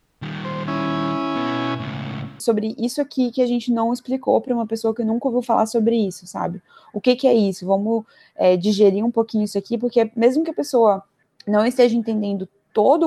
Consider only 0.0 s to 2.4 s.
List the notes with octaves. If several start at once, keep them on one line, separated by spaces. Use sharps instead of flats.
D#3 G3
C5
C#4 E4 G#5
B2 B3
C#2 A2